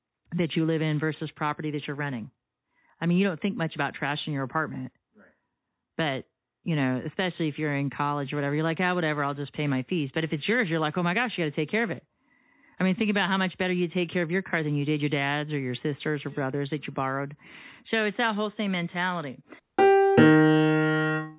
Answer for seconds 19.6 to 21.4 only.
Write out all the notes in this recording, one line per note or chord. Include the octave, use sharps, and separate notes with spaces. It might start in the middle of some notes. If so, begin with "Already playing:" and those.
G4
D#3